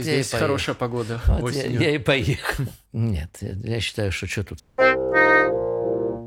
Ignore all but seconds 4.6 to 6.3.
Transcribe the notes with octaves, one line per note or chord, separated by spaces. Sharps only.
C2 C4
F3 D#4
A#2
C2